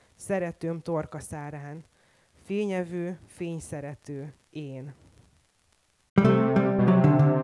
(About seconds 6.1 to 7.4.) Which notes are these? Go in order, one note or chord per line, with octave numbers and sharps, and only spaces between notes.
G3
C3 A3
G3
B2
C3 F#3
D3
D3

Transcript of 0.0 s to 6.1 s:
szeretőm torkaszárán. Fényevő, fényszerető, én.